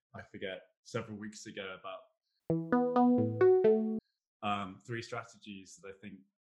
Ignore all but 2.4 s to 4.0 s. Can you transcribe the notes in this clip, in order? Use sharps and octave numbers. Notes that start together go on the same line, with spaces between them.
E3
B3
B3
A2
F#4
A3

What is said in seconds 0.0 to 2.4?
I forget several weeks ago about